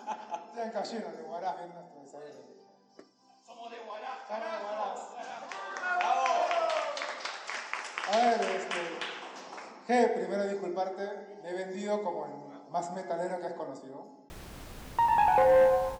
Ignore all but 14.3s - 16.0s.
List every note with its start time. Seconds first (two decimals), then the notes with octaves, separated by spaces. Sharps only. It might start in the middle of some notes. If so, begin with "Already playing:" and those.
14.99 A#5
15.08 A5
15.18 G#5
15.28 F#5
15.38 C5